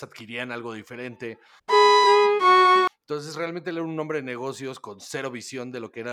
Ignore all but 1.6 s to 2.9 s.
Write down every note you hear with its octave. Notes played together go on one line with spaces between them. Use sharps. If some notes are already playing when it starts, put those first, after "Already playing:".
G#4 B5
G#4
F#4 C#6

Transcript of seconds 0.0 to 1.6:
adquirían algo diferente.